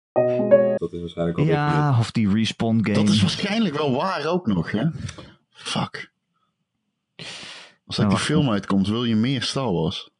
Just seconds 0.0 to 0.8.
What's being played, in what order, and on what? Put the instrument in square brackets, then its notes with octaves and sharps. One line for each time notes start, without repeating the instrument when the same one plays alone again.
[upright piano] B2 D#5
G#3
C#5